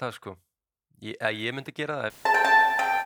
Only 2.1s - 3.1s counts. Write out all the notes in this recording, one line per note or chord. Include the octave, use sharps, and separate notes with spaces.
A5
G5
A5
G5